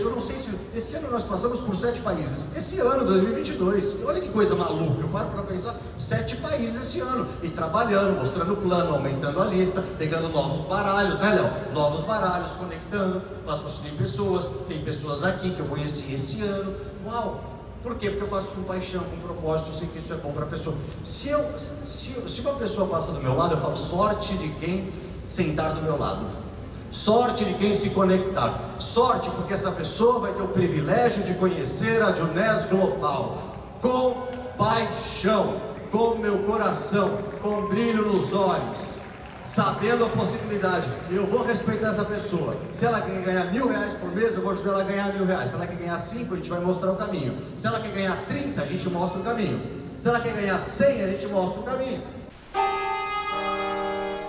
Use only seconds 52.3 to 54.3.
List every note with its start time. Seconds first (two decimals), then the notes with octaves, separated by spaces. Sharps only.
52.54 G4 G#4 G5 A5 D#6
53.31 D#3 G3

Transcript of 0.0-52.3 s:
Eu não sei se esse ano nós passamos por sete países. Esse ano, 2022, olha que coisa maluca. Eu paro para pensar, sete países esse ano. E trabalhando, mostrando o plano, aumentando a lista, pegando novos baralhos, né, Léo? Novos baralhos, conectando, patrocinei pessoas. Tem pessoas aqui que eu conheci esse ano. Uau! Por quê? Porque eu faço com paixão, com propósito, eu sei que isso é bom para a pessoa. Se, eu, se, se uma pessoa passa do meu lado, eu falo sorte de quem sentar do meu lado. Sorte de quem se conectar. Sorte porque essa pessoa vai ter o privilégio de conhecer a Junés Global com paixão, com meu coração, com brilho nos olhos, sabendo a possibilidade. Eu vou respeitar essa pessoa. Se ela quer ganhar mil reais por mês, eu vou ajudar ela a ganhar mil reais. Se ela quer ganhar cinco, a gente vai mostrar o caminho. Se ela quer ganhar trinta, a gente mostra o caminho. Se ela quer ganhar cem, a gente mostra o caminho.